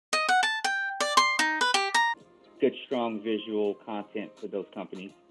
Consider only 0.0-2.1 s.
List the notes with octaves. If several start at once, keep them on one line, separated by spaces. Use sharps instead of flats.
D#5
F#5
A5
G5
D5
C6
D#4
B4
G4
A#5